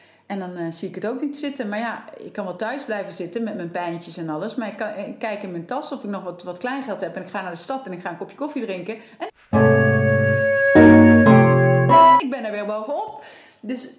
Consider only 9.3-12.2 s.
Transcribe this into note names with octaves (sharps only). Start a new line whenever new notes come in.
G#2 C3 A3 C#5
G2 A#3 D#4 F#4 A#4
C3 F3 A3 G4 C6
C4 E4 C#5 E5 B5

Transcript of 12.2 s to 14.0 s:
ik ben er weer bovenop. Dus